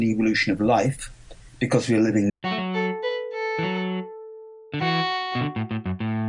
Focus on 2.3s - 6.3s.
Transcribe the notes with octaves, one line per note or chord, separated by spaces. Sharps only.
F#3 F#4
A3
F#3
A4
B4
A4
E3
F#3
D3
E3 F#4
B2
D3
A2
A2
F#2
A2